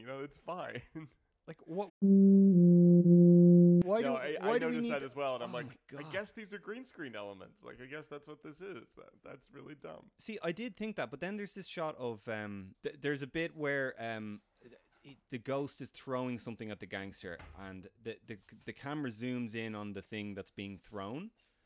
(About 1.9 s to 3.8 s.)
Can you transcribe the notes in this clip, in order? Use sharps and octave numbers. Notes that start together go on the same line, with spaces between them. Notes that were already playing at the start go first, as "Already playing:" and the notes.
G3
F3
F3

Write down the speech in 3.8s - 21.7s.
Why no, do? I, why I do we noticed need that as well, and I'm Oh like, I guess these are green screen elements. Like, I guess that's what this is. That, that's really dumb. See, I did think that, but then there's this shot of um, th- there's a bit where um, the ghost is throwing something at the gangster, and the, the the camera zooms in on the thing that's being thrown,